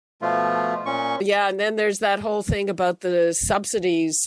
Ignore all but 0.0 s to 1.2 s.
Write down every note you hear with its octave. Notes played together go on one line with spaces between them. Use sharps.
B2 F3 A3 F4
A#2 C#4 C#6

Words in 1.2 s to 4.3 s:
yeah, and then there's that whole thing about the subsidies.